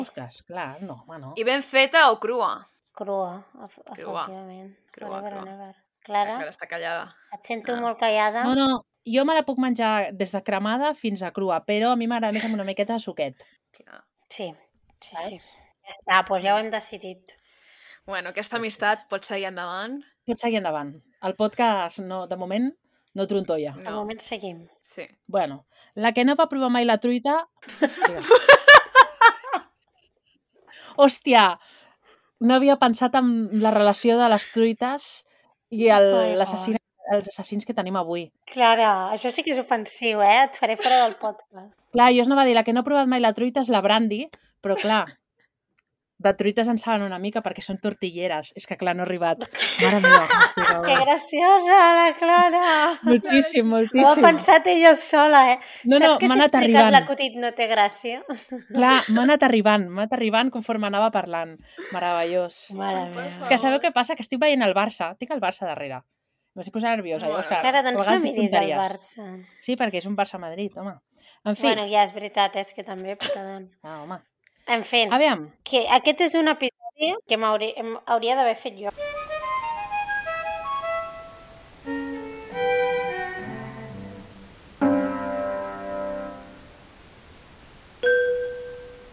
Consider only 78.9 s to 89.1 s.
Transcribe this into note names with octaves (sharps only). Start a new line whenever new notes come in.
D5
D#6
D#5
C6
A#5
G#5
G#5
G#6
E5
G#5
C#6
E5
C#4 A#4
A4
B4 G5
F#4
C3 A3
G2
G2 C4 C#4
B4 G6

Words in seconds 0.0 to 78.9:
busques? Clar, no, home, no. I ben feta o crua? Crua, Crua. efectivament. Crua, crua. Clara, Clara està callada. et sento Ah. molt callada. No, no, jo me la puc menjar des de cremada fins a crua, però a mi m'agrada més amb una miqueta de suquet. Clar. Sí, sí, sí. Saps? Ja està, doncs ja ho hem decidit. Bueno, aquesta Sí, sí, amistat pot seguir endavant. Pot seguir endavant. El podcast, no, de moment, no trontolla. De No, moment seguim. sí. Bueno, la que no va provar mai la truita... Hòstia, no havia pensat en la relació de les truites i l'assassinat els assassins que tenim avui. Clara, això sí que és ofensiu, eh? Et faré fora del podcast. Clar, jo us anava a dir, la que no he provat mai la truita és la brandy, però clar, de truites en saben una mica perquè són tortilleres. És que clar, no he arribat. Mare meva, Que ahora. graciosa, la Clara! Moltíssim, Ho ha moltíssim. pensat ella sola, eh? No, no, Saps que m'ha si anat arribant. no té gràcia? Clar, m'ha anat arribant, m'ha anat arribant conforme anava parlant. Meravellós. Mare meva. És que sabeu què passa? Que estic veient el Barça. Tinc el Barça darrere. M'estic posant nerviosa. Molt Llavors, clar, Clara, a doncs no miris el. Barça. Sí, perquè és un Barça-Madrid, home. En fi, Bueno, ja és veritat, és que també, perdó. ah, home. En fi, Aviam, que aquest és un episodi que m'hauria em- hauria d'haver fet jo,